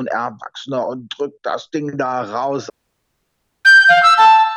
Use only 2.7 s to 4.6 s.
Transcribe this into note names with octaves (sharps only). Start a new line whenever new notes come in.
G6
F5
E6
A5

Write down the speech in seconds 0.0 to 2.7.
ein Erwachsener und drückt das Ding da raus.